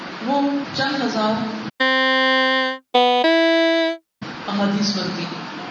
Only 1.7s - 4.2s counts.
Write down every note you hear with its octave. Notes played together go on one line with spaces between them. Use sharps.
C4
B3
E4